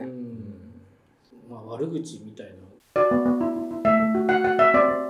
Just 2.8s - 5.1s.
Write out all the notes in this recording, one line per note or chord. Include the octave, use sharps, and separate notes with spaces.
F#4 D5
B3
B3
E4
E4
E4
A3 E5
A3
F#4
F#4 F#5
F#4 F#5
C4 E5
C4 D5
C4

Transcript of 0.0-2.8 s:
うん。まあ、悪口みたいなこ